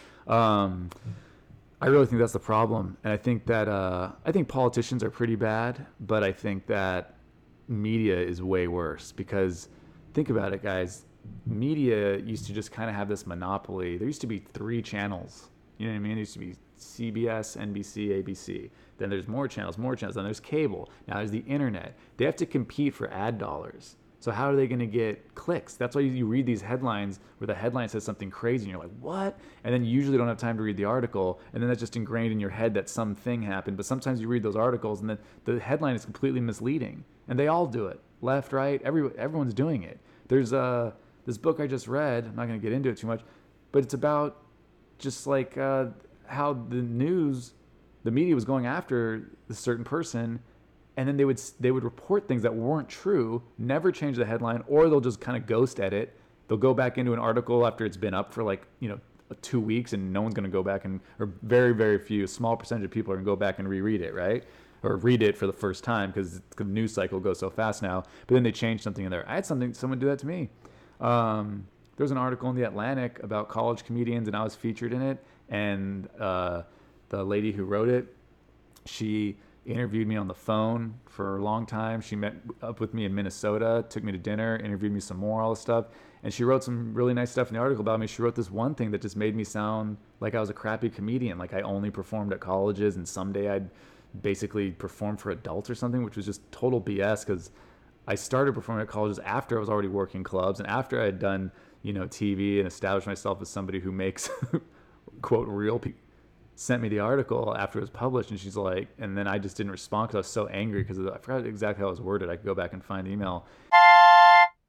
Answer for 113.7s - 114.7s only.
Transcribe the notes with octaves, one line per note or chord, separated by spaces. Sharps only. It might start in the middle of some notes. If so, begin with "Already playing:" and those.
F5 A5 C6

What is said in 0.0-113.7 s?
Um, I really think that's the problem, and I think that uh, I think politicians are pretty bad, but I think that media is way worse because think about it, guys media used to just kind of have this monopoly. There used to be three channels. You know what I mean? There used to be CBS, NBC, ABC. Then there's more channels, more channels. Then there's cable. Now there's the internet. They have to compete for ad dollars. So how are they going to get clicks? That's why you read these headlines where the headline says something crazy and you're like, "What?" And then you usually don't have time to read the article, and then that's just ingrained in your head that something happened. But sometimes you read those articles and then the headline is completely misleading. And they all do it. Left, right, every everyone's doing it. There's a uh, this book I just read, I'm not going to get into it too much, but it's about just like uh, how the news, the media was going after a certain person, and then they would they would report things that weren't true, never change the headline, or they'll just kind of ghost edit. They'll go back into an article after it's been up for like you know two weeks, and no one's going to go back and or very very few, small percentage of people are going to go back and reread it, right? Or read it for the first time because the news cycle goes so fast now. But then they change something in there. I had something someone do that to me. Um, there was an article in the Atlantic about college comedians, and I was featured in it. And uh, the lady who wrote it, she interviewed me on the phone for a long time. She met up with me in Minnesota, took me to dinner, interviewed me some more, all this stuff. And she wrote some really nice stuff in the article about me. She wrote this one thing that just made me sound like I was a crappy comedian, like I only performed at colleges and someday I'd basically perform for adults or something, which was just total BS because I started performing at colleges after I was already working clubs and after I had done, you know, TV and established myself as somebody who makes quote real people. Sent me the article after it was published, and she's like, and then I just didn't respond because I was so angry because I forgot exactly how it was worded. I could go back and find the email,